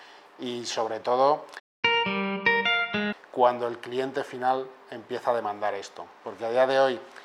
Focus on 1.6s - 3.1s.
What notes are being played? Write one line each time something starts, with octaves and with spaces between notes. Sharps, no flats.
A#4
G3
A#4
F5
G#3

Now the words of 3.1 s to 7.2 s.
cuando el cliente final empieza a demandar esto, porque a día de hoy